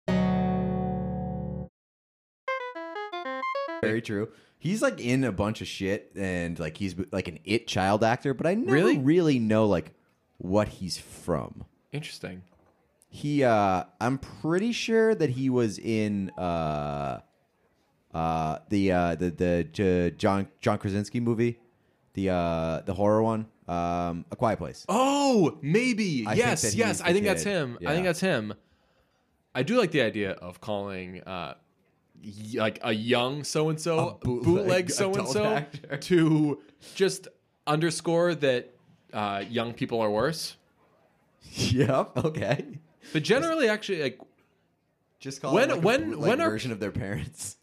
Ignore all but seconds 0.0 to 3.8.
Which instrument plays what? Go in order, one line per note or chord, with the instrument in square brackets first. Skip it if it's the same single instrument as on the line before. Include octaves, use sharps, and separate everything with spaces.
[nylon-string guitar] D2 B2 F#3 D#5
[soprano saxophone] C5
B4
E4
G#4
F4
C4
C6
C#5
E4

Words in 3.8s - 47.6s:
Very true. He's like in a bunch of shit, and like he's like an it child actor, but I never Really? really know like what he's from. Interesting. He, uh I'm pretty sure that he was in uh uh the uh the the J- John John Krasinski movie, the uh the horror one, um A Quiet Place. Oh, maybe. I think yes, that yes. he's the I think that's kid. him. I Yeah. think that's him. I do like the idea of calling uh y- like a young so and so bootleg bootleg so and adult so to just underscore that uh, young people are worse. yep. Okay. But generally, actually, like Just call When- it like a when- bootleg when are- version of their parents.